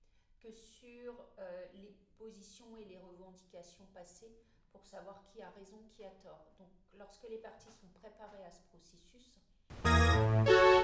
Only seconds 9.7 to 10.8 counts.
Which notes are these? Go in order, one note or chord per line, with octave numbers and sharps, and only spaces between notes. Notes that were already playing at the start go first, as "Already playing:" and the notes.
E2 A#3 D#6 G#6 A#6
A2
F#4 A4 C#5